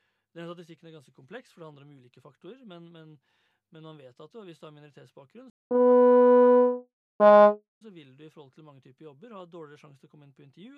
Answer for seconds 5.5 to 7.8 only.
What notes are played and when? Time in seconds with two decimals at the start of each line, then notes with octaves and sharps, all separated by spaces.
5.73 B3
7.20 G#3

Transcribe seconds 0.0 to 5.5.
Den statistikken er ganske kompleks, for det handler om ulike faktorer. Men, men, men man vet at hvis du har minoritetsbakgrunn,